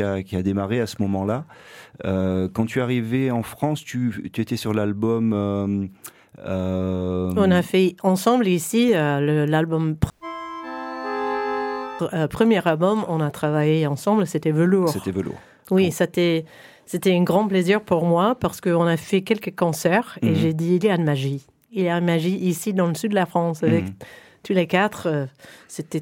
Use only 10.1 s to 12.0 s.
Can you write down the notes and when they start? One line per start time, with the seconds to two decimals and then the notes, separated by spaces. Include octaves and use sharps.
10.22 E4 C6
10.63 C4 A5
11.04 G#4
11.45 C4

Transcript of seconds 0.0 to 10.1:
a, qui a démarré à ce moment-là. quand tu es arrivé en France, tu, tu étais sur l'album euh, on a fait ensemble ici euh, l'album